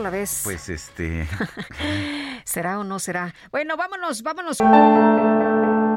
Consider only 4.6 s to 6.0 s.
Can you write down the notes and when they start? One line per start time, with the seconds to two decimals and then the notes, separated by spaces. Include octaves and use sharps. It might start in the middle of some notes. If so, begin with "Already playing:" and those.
Already playing: A3 G5
4.73 D4 A5
4.95 A3 A#5
5.17 A3
5.40 A3
5.63 A3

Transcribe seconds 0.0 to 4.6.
la ves? Pues este. ¿Será o no será? Bueno, vámonos, vámonos